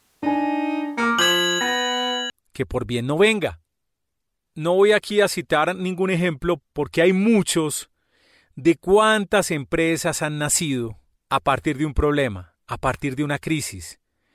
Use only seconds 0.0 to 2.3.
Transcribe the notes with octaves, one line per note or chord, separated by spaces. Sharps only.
D4 D#4 G#5
A#3 D6 F6 C#7
F3 G6 G#6 B6 E7 F#7
B3 A#6